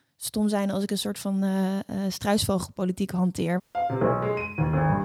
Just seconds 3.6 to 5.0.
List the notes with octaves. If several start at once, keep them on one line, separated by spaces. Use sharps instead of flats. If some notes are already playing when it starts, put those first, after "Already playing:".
F5
C3
B1
G#3
D#7
D#2
G#1
G2